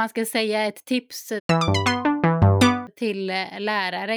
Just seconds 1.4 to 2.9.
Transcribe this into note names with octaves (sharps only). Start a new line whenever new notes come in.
E3 E6
D6
G2
B5
B3 C6
D4
E3
G2
B3 D6